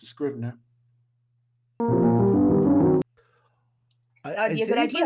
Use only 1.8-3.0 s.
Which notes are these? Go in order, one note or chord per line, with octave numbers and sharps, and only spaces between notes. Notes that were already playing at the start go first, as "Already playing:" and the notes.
Already playing: A#3
C3 F3
A#2
G3
G2 B3
D#3 G3
G2 C#4
D#3 F#3 C4